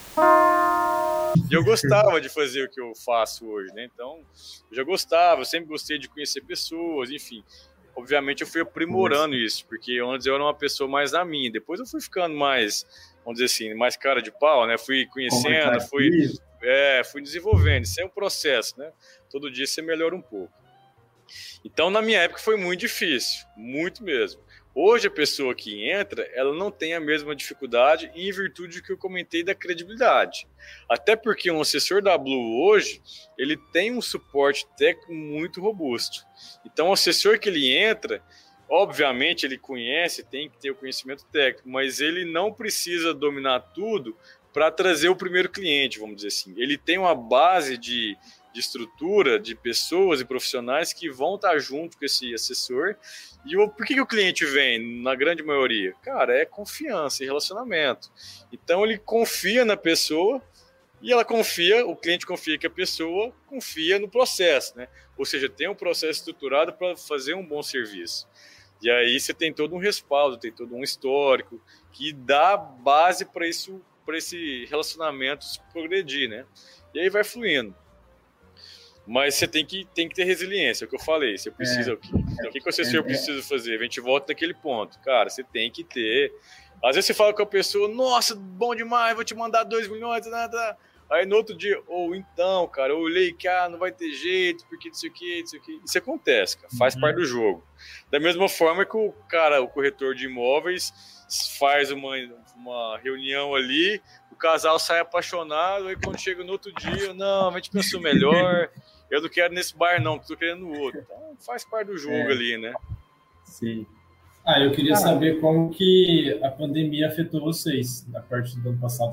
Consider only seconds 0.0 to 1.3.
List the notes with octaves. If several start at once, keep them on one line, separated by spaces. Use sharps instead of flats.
D#4 F4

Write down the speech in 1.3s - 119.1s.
E eu gostava de fazer o que eu faço hoje, né? Então, eu já gostava, eu sempre gostei de conhecer pessoas, enfim. Obviamente, eu fui aprimorando isso, porque antes eu era uma pessoa mais na minha. Depois eu fui ficando mais, vamos dizer assim, mais cara de pau, né? Fui conhecendo, fui, é, fui desenvolvendo. Isso é um processo, né? Todo dia você melhora um pouco. Então, na minha época, foi muito difícil, muito mesmo. Hoje a pessoa que entra, ela não tem a mesma dificuldade em virtude do que eu comentei da credibilidade. Até porque um assessor da Blue hoje, ele tem um suporte técnico muito robusto. Então o assessor que ele entra, obviamente ele conhece, tem que ter o conhecimento técnico, mas ele não precisa dominar tudo para trazer o primeiro cliente, vamos dizer assim. Ele tem uma base de, de estrutura, de pessoas e profissionais que vão estar junto com esse assessor. E o, por que, que o cliente vem, na grande maioria? Cara, é confiança e relacionamento. Então ele confia na pessoa e ela confia, o cliente confia que a pessoa confia no processo, né? Ou seja, tem um processo estruturado para fazer um bom serviço. E aí você tem todo um respaldo, tem todo um histórico que dá base para isso, para esse relacionamento se progredir, né? E aí vai fluindo. Mas você tem que, tem que ter resiliência, é o que eu falei. Você precisa. É, o que, é, o que, que o assessor é, é, precisa fazer? A gente volta naquele ponto. Cara, você tem que ter. Às vezes você fala com a pessoa, nossa, bom demais, vou te mandar 2 milhões, nada. Aí no outro dia, ou oh, então, cara, eu olhei que ah, não vai ter jeito, porque isso aqui, isso aqui. Isso acontece, cara, faz uhum. parte do jogo. Da mesma forma que o cara, o corretor de imóveis, faz uma, uma reunião ali, o casal sai apaixonado, aí quando chega no outro dia, não, a gente pensou melhor, eu não quero nesse bar não, tô querendo no outro. Então faz parte do jogo é. ali, né? Sim. Ah, eu queria saber como que a pandemia afetou vocês na parte do ano passado.